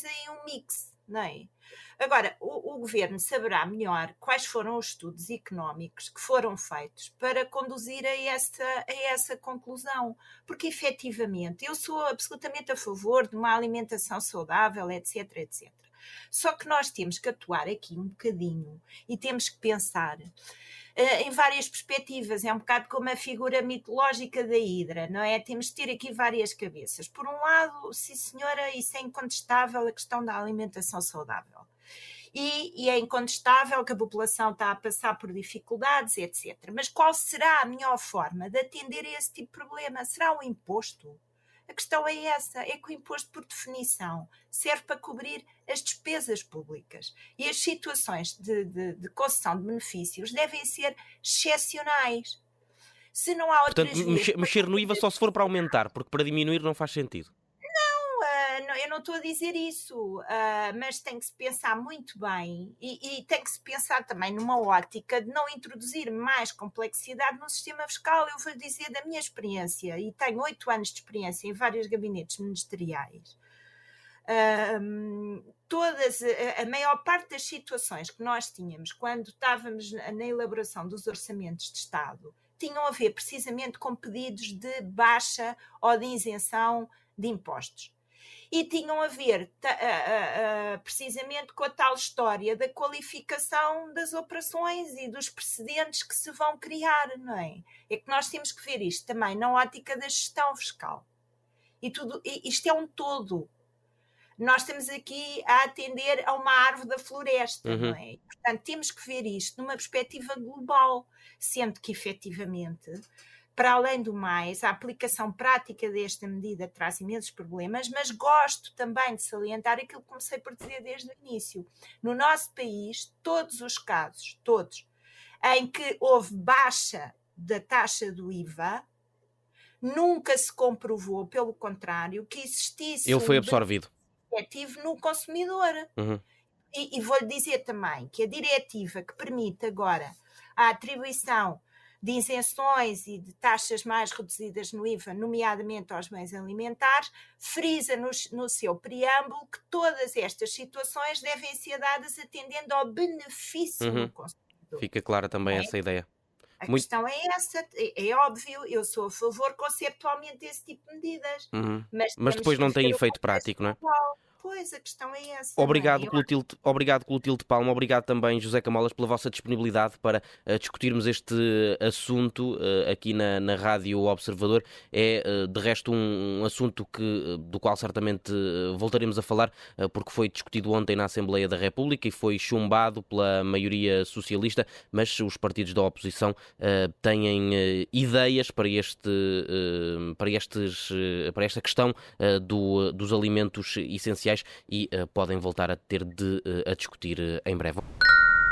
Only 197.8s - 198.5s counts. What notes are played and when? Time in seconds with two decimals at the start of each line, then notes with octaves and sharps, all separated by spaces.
198.01 F#6
198.05 A#6
198.09 F6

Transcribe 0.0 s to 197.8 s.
aí um mix não é? Agora, o, o, governo saberá melhor quais foram os estudos económicos que foram feitos para conduzir a essa, a essa conclusão, porque efetivamente eu sou absolutamente a favor de uma alimentação saudável, etc, etc. Só que nós temos que atuar aqui um bocadinho e temos que pensar uh, em várias perspectivas. É um bocado como a figura mitológica da Hidra, não é? Temos de ter aqui várias cabeças. Por um lado, sim senhora, isso é incontestável a questão da alimentação saudável. E, e, é incontestável que a população está a passar por dificuldades, etc. Mas qual será a melhor forma de atender a esse tipo de problema? Será o imposto? A questão é essa: é que o imposto, por definição, serve para cobrir as despesas públicas. E as situações de, de, de concessão de benefícios devem ser excepcionais. Se não há outras Portanto, mexer, mexer no IVA só se for para aumentar, porque para diminuir não faz sentido eu não estou a dizer isso, uh, mas tem que se pensar muito bem e, e, tem que se pensar também numa ótica de não introduzir mais complexidade no sistema fiscal. Eu vou dizer da minha experiência, e tenho oito anos de experiência em vários gabinetes ministeriais. Uh, todas, a maior parte das situações que nós tínhamos quando estávamos na elaboração dos orçamentos de Estado tinham a ver precisamente com pedidos de baixa ou de isenção de impostos e tinham a ver precisamente com a tal história da qualificação das operações e dos precedentes que se vão criar, não é? É que nós temos que ver isto também na ótica da gestão fiscal. E tudo, isto é um todo. Nós estamos aqui a atender a uma árvore da floresta, uhum. não é? Portanto, temos que ver isto numa perspectiva global, sendo que efetivamente para além do mais, a aplicação prática desta medida traz imensos problemas, mas gosto também de salientar aquilo que comecei por dizer desde o início. No nosso país, todos os casos, todos, em que houve baixa da taxa do IVA, nunca se comprovou, pelo contrário, que existisse. Ele foi absorvido. Um no consumidor. Uhum. E, e vou-lhe dizer também que a diretiva que permite agora a atribuição de isenções e de taxas mais reduzidas no IVA, nomeadamente aos bens alimentares, frisa no, no seu preâmbulo que todas estas situações devem ser dadas atendendo ao benefício uhum. do consumidor. Fica clara também é? essa ideia. A Muito... questão é essa, é, é, óbvio, eu sou a favor conceptualmente desse tipo de medidas. Uhum. Mas, mas depois não tem efeito prático, não é? Pois, a questão é essa. Obrigado, é? Clotilde, obrigado, Clotilde Palma. Obrigado também, José Camolas, pela vossa disponibilidade para uh, discutirmos este assunto uh, aqui na, na Rádio Observador. É, uh, de resto, um, um assunto que, do qual certamente voltaremos a falar, porque foi discutido ontem na Assembleia da República e foi chumbado pela maioria socialista, mas os partidos da oposição têm ideias para, este, para, estes, para esta questão do, dos alimentos essenciais e uh, podem voltar a ter de uh, a discutir uh, em breve.